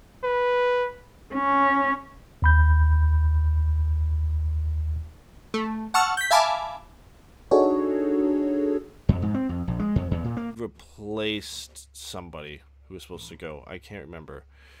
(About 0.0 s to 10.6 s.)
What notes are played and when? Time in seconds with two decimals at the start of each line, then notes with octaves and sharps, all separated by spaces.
0.24 B4
1.35 C#4
2.42 D#2 B5 G6
5.54 A3
5.94 F#5 A5 C#6 E6 F6
6.17 G6 B6
6.31 E5 F5 G#5 A5 B5 D6
7.51 D4 D#4 F#4 G#4 A4 C#5
9.09 F2
9.22 G#2
9.34 C4
9.49 F2
9.68 A#1
9.79 G#3
9.96 F2
10.11 E2
10.24 A#2
10.37 A#3